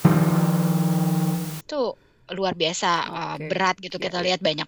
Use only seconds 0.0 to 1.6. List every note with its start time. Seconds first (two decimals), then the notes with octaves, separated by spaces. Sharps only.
0.04 D#3 F3 G3